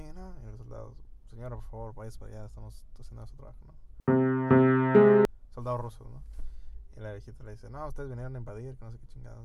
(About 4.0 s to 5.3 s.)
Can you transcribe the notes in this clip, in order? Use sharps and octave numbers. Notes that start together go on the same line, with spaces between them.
C3
C3
G#3